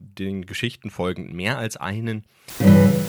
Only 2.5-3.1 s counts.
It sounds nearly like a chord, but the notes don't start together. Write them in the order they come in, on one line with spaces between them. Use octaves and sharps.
C#3 G2 E3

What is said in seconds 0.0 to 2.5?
den Geschichten folgend mehr als einen,